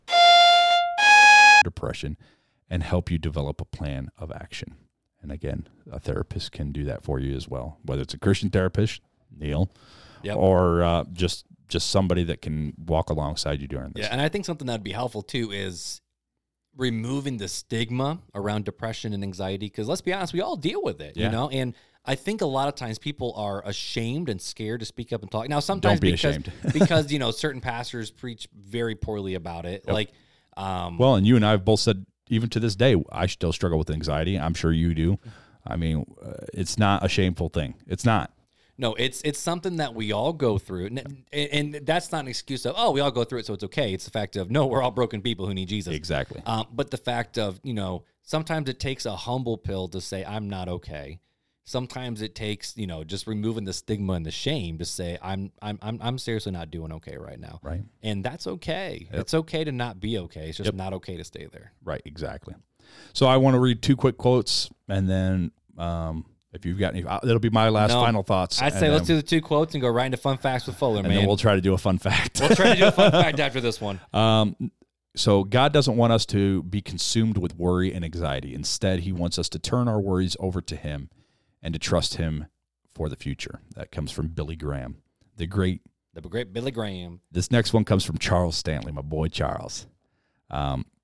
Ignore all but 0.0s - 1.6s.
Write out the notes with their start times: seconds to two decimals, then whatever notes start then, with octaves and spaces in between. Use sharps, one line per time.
0.11 F5
1.00 G#5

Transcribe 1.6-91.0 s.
depression, and help you develop a plan of action. And again, a therapist can do that for you as well, whether it's a Christian therapist, Neil, Yep. or uh, just just somebody that can walk alongside you during this. Yeah, and I think something that'd be helpful too is removing the stigma around depression and anxiety because let's be honest, we all deal with it, Yeah. you know. And I think a lot of times people are ashamed and scared to speak up and talk. Now, sometimes be because ashamed. because you know certain pastors preach very poorly about it, like. Um, Well, and you and I have both said, even to this day, I still struggle with anxiety. I'm sure you do. I mean, uh, it's not a shameful thing. It's not. No, it's it's something that we all go through, and, and that's not an excuse of oh we all go through it, so it's okay. It's the fact of no, we're all broken people who need Jesus. Exactly. Um, but the fact of you know sometimes it takes a humble pill to say I'm not okay. Sometimes it takes you know just removing the stigma and the shame to say I'm I'm I'm, I'm seriously not doing okay right now. Right. And that's okay. It's okay to not be okay. It's just not okay to stay there. Right, exactly. So I want to read two quick quotes, and then um, if you've got any, that'll be my last No, final thoughts. I'd and say let's do the two quotes and go right into fun facts with Fuller, and man. then we'll try to do a fun fact. we'll try to do a fun fact after this one. Um, so God doesn't want us to be consumed with worry and anxiety. Instead, He wants us to turn our worries over to Him and to trust Him for the future. That comes from Billy Graham, the great. The great Billy Graham. This next one comes from Charles Stanley, my boy Charles, um,